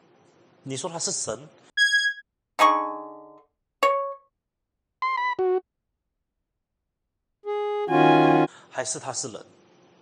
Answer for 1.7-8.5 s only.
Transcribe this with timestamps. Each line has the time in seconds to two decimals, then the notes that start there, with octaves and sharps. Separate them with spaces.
1.77 G#6
2.59 D3 D#4 G#4 C#6
3.83 C#5
5.02 C6
5.17 B5
5.39 F#4
7.46 G#4
7.90 D#3 C#4 F4 F#4 G#5